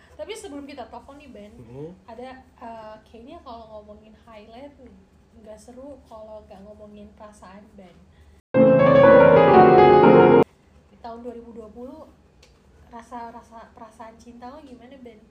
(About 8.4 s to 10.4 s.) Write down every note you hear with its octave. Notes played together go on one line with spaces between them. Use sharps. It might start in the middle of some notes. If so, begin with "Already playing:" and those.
C#3 E3 A3 C4 C5
C#5
D5
C#5
C#3 E3 A3 C4 B4
A#4
G#4
G4
D3 F3 A3 C4 F#4
G#4
D3 F3 A3 C4 A#4
A#4